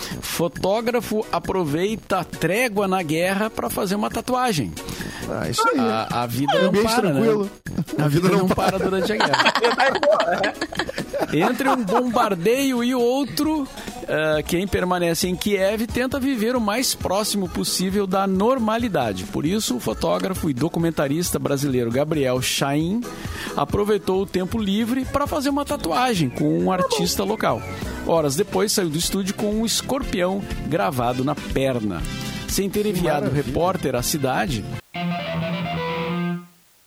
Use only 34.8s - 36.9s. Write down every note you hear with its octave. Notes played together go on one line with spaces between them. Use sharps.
F3 F5
F5
E2 D5
E5
F3 E5
D5
E2 F5
B4
F3